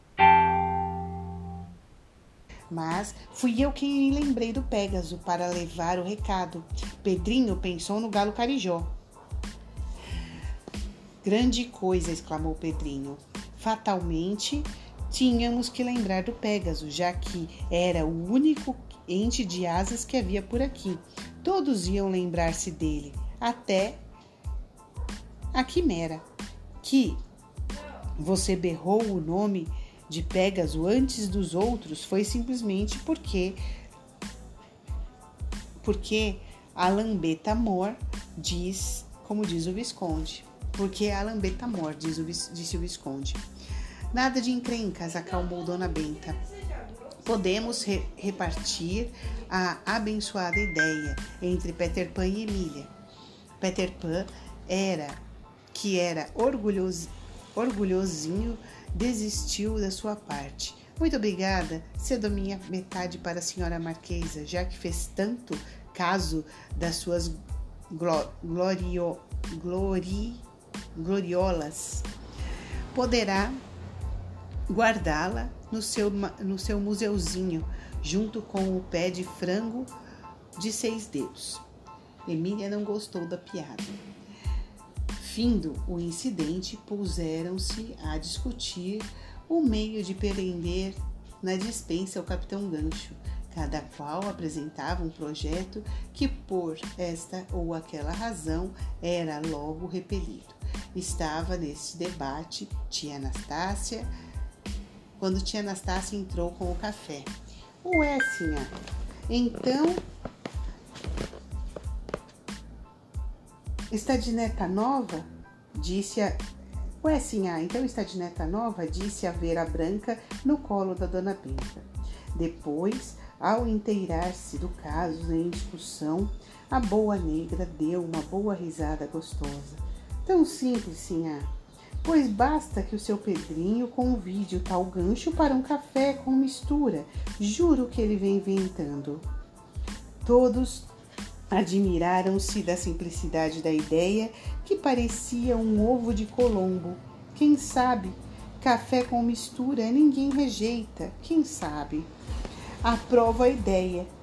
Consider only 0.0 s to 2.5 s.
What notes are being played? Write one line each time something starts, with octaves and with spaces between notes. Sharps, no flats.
F2 G4 F5 G5 A5